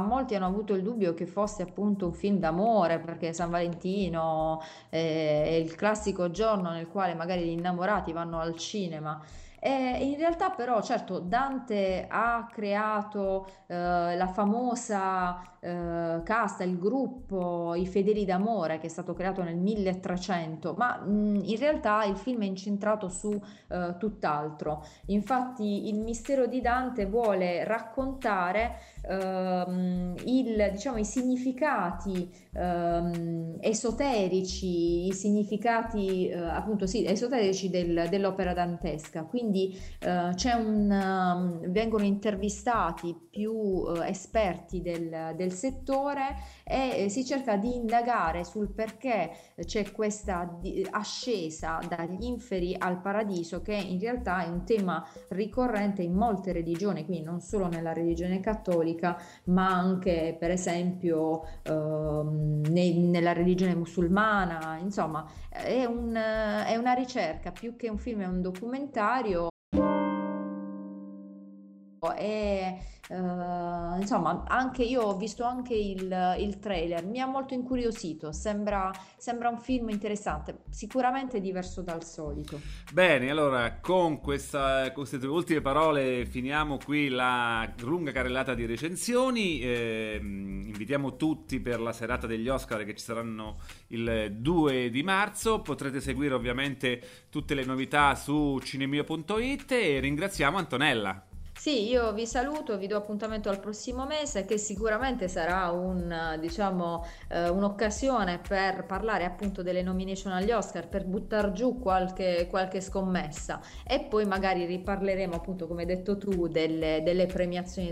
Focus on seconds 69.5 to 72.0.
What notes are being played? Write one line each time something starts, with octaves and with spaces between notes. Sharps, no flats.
G3 D4 D#4 C5